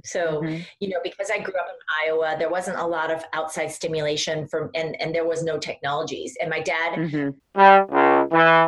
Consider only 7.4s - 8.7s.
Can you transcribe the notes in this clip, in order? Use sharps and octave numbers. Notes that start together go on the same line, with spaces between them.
G3
C#2
E3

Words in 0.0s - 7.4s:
So, mm-hmm. you know, because I grew up in Iowa, there wasn't a lot of outside stimulation from, and, and there was no technologies. And my dad mm-hmm.